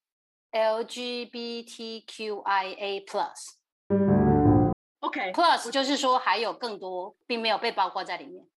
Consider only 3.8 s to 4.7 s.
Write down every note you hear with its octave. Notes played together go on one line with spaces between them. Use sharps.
G3
D2
D3
A#1